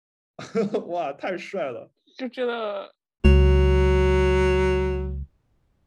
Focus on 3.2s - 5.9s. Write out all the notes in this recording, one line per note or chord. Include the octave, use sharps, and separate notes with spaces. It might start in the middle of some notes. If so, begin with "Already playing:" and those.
C#2 F#3